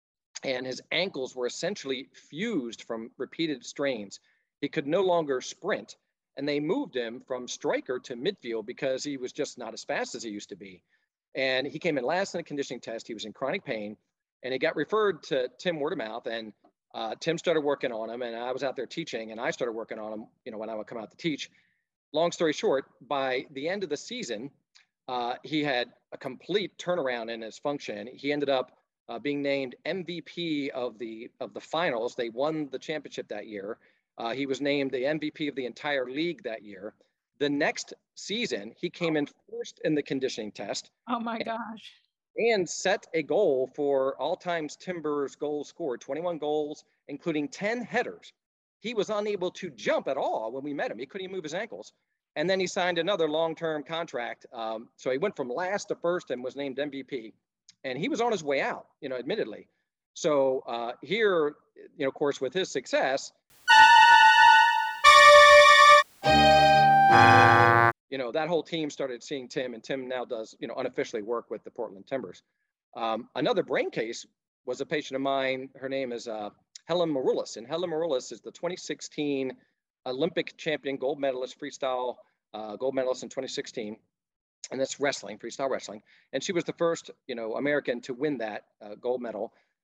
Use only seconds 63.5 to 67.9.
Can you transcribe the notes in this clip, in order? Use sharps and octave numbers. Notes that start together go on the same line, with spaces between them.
A5 A#5 F#6
D5 C#6 D6 A6 A#6
D2 D3 D#5 G5
G#1 A#2 B4 G#5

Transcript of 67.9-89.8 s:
you know, that whole team started seeing Tim, and Tim now does, you know, unofficially work with the Portland Timbers. Um, another brain case was a patient of mine. Her name is uh, Helen Maroulis, and Helen Maroulis is the 2016 Olympic champion gold medalist freestyle uh, gold medalist in 2016, and that's wrestling, freestyle wrestling. And she was the first, you know, American to win that uh, gold medal.